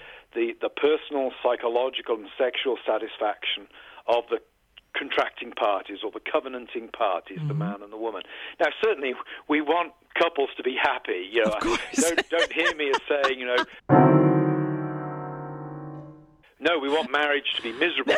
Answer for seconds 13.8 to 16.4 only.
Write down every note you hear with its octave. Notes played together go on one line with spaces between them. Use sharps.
D3 D#3 F#3 C4 E4 A4